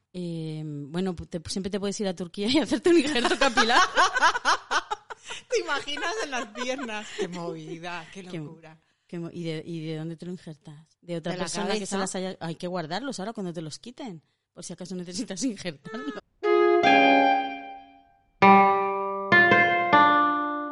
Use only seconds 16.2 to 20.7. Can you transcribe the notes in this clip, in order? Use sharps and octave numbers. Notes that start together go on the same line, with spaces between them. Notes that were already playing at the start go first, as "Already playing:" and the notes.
F4 G#4
G2 G#3 C#4 F5 G5 G#5
G3
F4
C5
D4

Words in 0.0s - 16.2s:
Eh, bueno, te- siempre te puedes ir a Turquía y hacerte un injerto capilar. ¿Te imaginas en las piernas? ¡Qué movida! ¡Qué locura! ¿Y de, ¿Y de dónde te lo injertas? De otra De persona que se las haya... Hay que guardarlos ahora cuando te los quiten. por si acaso necesitas injertarlo.